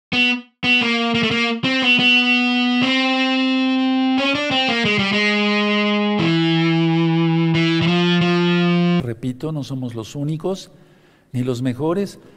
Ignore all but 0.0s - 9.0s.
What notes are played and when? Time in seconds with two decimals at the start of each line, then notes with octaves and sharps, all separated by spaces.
0.13 B3
0.64 B3
0.81 A#3
1.15 A#3
1.23 A3
1.31 A#3
1.64 C4
1.82 B3
1.99 B3
2.83 C4
4.18 C#4
4.35 D4
4.51 C4
4.68 A#3
4.85 G#3
4.99 G3
5.12 G#3
6.19 E3
7.55 E3
7.82 E3
7.87 F3
8.21 F3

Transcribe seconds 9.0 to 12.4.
Repito, no somos los únicos ni los mejores,